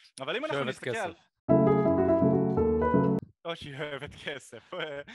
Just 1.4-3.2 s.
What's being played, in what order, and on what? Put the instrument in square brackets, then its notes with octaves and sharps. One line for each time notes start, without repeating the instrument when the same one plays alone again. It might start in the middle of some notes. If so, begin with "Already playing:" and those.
[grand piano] C#3 F#3 A3 E4
G#4
F#2 E4
F#4
E4
C#3 F#3 A3
F#4
D#2 A4
B4
C#3 F#3 A3